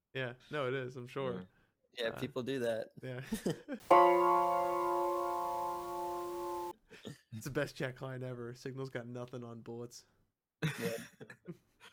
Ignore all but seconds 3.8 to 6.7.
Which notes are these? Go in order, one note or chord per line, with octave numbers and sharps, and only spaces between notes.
F3 C#5 F5 B5